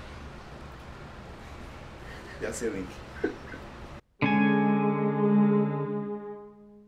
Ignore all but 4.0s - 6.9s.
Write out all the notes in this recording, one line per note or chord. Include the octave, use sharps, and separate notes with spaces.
D3 G#3 C#4 G#5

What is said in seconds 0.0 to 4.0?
Já sei o link.